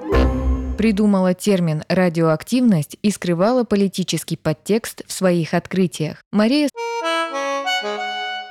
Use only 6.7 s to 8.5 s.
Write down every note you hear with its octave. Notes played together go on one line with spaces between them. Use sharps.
A#4
E4
C#4
F#5
G#3
F#5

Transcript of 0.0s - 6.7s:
придумала термин «радиоактивность» и скрывала политический подтекст в своих открытиях. Мария